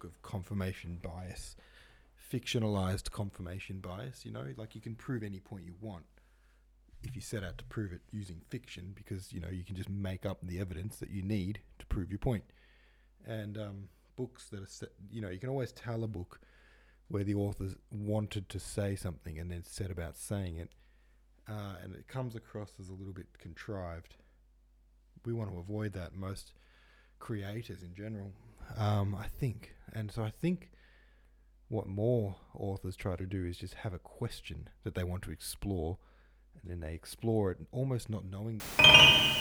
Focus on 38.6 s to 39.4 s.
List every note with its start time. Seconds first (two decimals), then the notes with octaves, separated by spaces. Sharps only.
38.79 D#7
38.84 G7
38.89 D#7
38.94 F7
38.99 F#7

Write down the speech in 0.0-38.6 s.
of confirmation bias, fictionalized confirmation bias. You know, like you can prove any point you want if you set out to prove it using fiction, because you know you can just make up the evidence that you need to prove your point. And um, books that are set, you know, you can always tell a book where the authors wanted to say something and then set about saying it uh, and it comes across as a little bit contrived. We want to avoid that. Most creators in general, um, I think, and so I think what more authors try to do is just have a question that they want to explore, and then they explore it, almost not knowing